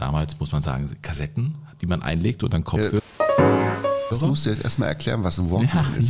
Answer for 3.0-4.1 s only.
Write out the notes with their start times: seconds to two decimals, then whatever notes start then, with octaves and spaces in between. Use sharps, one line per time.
3.20 D#5
3.29 C#5
3.38 A1 G#2 F#3 C#4 B4
3.84 C#5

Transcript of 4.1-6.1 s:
das musst du jetzt erstmal erklären, was ein Ja, Walkman ist.